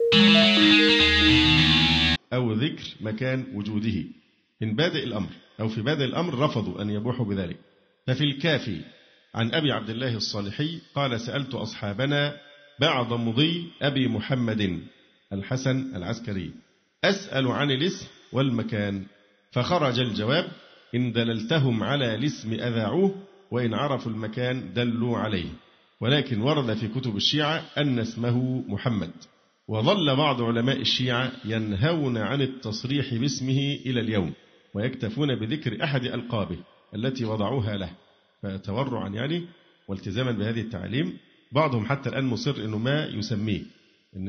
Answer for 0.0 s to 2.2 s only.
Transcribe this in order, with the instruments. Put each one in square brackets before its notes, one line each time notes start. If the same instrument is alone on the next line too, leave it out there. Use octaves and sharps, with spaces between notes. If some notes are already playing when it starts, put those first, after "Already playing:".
Already playing: [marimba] A#4
[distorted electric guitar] E3 [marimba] G#3
[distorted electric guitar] F#3
E3
[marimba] E5
[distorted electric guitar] F#3
[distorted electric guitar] A#3 [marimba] D#4
[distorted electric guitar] G#3
[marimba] A#4
[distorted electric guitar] A#3
[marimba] D#2 [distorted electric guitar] G#3
[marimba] D#4
[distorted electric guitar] B2
[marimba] D#3
[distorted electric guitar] E2
[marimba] A#3
D#2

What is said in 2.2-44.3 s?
أو ذكر مكان وجوده. من بادئ الأمر أو في بادئ الأمر رفضوا أن يبوحوا بذلك. ففي الكافي عن أبي عبد الله الصالحي قال سألت أصحابنا بعد مضي أبي محمد الحسن العسكري. أسأل عن الاسم والمكان. فخرج الجواب إن دللتهم على الاسم أذاعوه وإن عرفوا المكان دلوا عليه. ولكن ورد في كتب الشيعة أن اسمه محمد. وظل بعض علماء الشيعة ينهون عن التصريح باسمه إلى اليوم ويكتفون بذكر أحد ألقابه التي وضعوها له. فتورعا يعني والتزاما بهذه التعاليم بعضهم حتى الآن مصر أنه ما يسميه أن